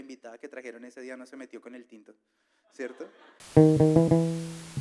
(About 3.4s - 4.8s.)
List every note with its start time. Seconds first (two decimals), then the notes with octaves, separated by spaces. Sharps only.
3.57 D#3
3.80 D#3
3.96 E3
4.11 E3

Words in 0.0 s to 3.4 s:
invitada que trajeron ese día no se metió con el tinto, ¿cierto?